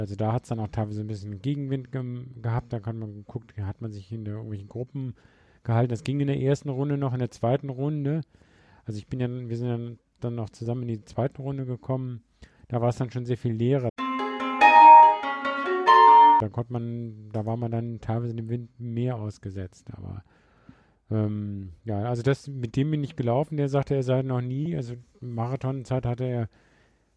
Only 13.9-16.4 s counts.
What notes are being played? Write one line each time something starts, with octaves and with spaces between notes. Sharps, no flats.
C4
G#4
C4
D#4 G#5 A#5
D#4
G#4
C#4
C#4
F#4
A4 A#5 C6
D4